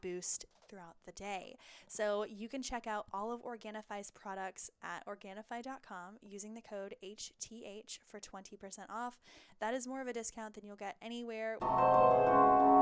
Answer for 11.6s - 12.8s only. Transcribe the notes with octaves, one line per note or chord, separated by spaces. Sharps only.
C3 F#3 A3 D#5
C5
A2 E3 A3 C5
G#4
C#3 G#3 F#4
C#3 F#3 A3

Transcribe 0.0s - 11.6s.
boost throughout the day. So you can check out all of Organifi's products at Organifi.com using the code HTH for 20% off. That is more of a discount than you'll get anywhere,